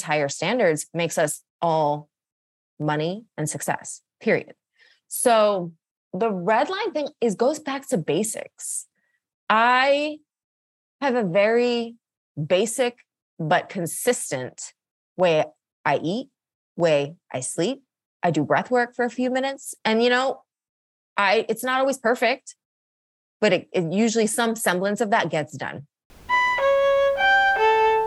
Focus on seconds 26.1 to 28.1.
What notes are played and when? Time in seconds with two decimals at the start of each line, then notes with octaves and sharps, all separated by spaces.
26.30 B5
26.60 C#5
27.18 G5
27.58 A4